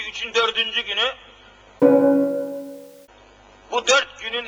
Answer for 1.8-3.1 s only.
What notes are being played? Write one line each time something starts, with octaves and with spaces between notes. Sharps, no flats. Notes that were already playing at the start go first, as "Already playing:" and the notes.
C#4 B4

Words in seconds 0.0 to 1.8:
üçüncü, dördüncü günü